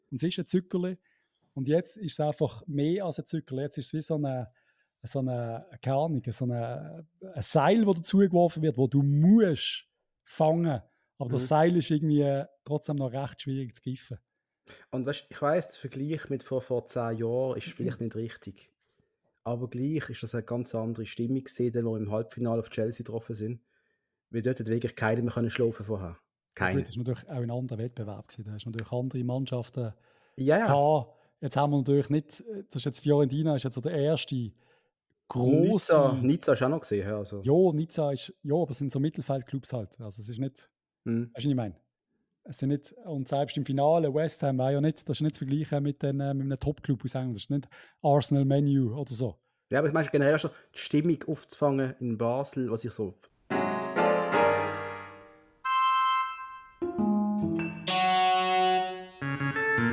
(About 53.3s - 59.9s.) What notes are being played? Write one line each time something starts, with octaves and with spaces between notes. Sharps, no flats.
C3 F#3 G#3
F3 G#3 C4 F4 A4 D5
G2 D#3 G#4 A#4 D5
C6 E6 G6
F4
G#3
E3
E7
F#3 F#4
C#3
C#3
A4
A#2